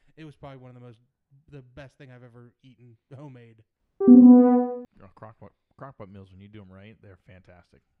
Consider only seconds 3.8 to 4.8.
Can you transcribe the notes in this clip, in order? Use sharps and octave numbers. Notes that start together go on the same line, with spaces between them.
G4
B3
C4
B3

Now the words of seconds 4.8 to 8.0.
Oh, crockpot crockpot meals when you do them right, they're fantastic.